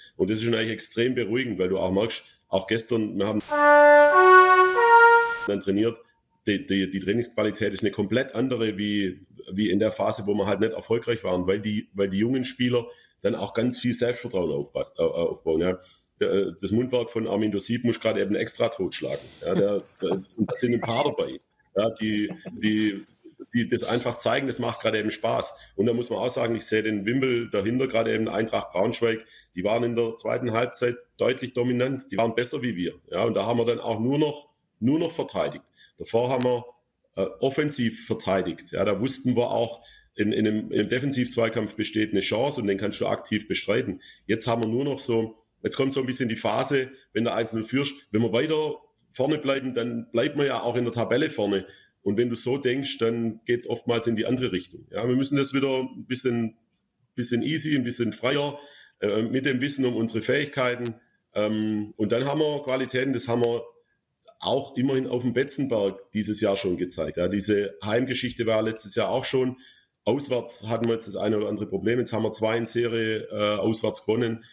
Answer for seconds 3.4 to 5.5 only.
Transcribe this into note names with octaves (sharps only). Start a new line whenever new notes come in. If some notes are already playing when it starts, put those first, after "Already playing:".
D4
F#4
A#4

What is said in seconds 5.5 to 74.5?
dann trainiert, die, die, die Trainingsqualität ist eine komplett andere wie, wie in der Phase, wo wir halt nicht erfolgreich waren, weil die, weil die jungen Spieler dann auch ganz viel Selbstvertrauen aufbauen. Ja das Mundwerk von Armin Dosib muss gerade eben extra totschlagen. Ja, der, der, und da sind ein paar dabei, ja, die, die, die das einfach zeigen, das macht gerade eben Spaß. Und da muss man auch sagen, ich sehe den Wimbel dahinter, gerade eben Eintracht Braunschweig, die waren in der zweiten Halbzeit deutlich dominant, die waren besser wie wir. Ja, und da haben wir dann auch nur noch, nur noch verteidigt. Davor haben wir äh, offensiv verteidigt. Ja, da wussten wir auch, in, in einem, in einem Defensiv-Zweikampf besteht eine Chance und den kannst du aktiv bestreiten. Jetzt haben wir nur noch so Jetzt kommt so ein bisschen die Phase, wenn der 1-0 führst, wenn wir weiter vorne bleiben, dann bleibt man ja auch in der Tabelle vorne. Und wenn du so denkst, dann geht's oftmals in die andere Richtung. Ja, wir müssen das wieder ein bisschen, bisschen easy, ein bisschen freier, äh, mit dem Wissen um unsere Fähigkeiten. Ähm, und dann haben wir Qualitäten, das haben wir auch immerhin auf dem Betzenberg dieses Jahr schon gezeigt. Ja, diese Heimgeschichte war letztes Jahr auch schon Auswärts hatten wir jetzt das eine oder andere Problem. Jetzt haben wir zwei in Serie äh, auswärts gewonnen.